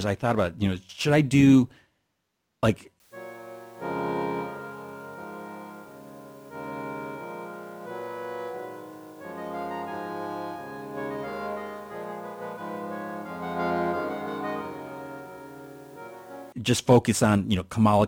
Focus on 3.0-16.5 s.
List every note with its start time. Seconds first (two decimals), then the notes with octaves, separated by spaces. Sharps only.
3.12 A#2 F#3 C#5
3.80 F2 C#3 F3 G#3 A#4
4.47 F#2 C#3 G#3
5.15 G#2 F3 G#3
5.83 D#2 C#3 G#3
6.50 D#2 C#3 G#3 A#4
7.18 A#2 F3 G#3
7.85 A#2 F#3 B4
8.52 G#2 D#3 G#3
9.20 F#2 F3 G#3 C#5
9.37 D#5
9.54 F5
9.70 A#5
9.87 G#2 F3 G#3 G#5
10.54 D#2 C#3 G#3
10.97 C#5
11.10 D#5
11.23 D#2 D#3 G#3 F5
11.56 D#5
11.89 A#2 F3 G#3 G#4
12.07 G#4
12.23 B4
12.41 B4
12.57 G#2 F3 G#3 B4
12.91 C#5
13.24 F2 F3 G#3 F5
13.42 F#5
13.58 F5
13.93 F#2 D#3 G#3 F5
14.09 F#5
14.26 F#5
14.43 D#5
14.59 D#2 C#3 F#3 A#4
15.28 D#2 C#3 F#3
15.95 A#2 F#3 A#4
16.12 F#4
16.29 C#4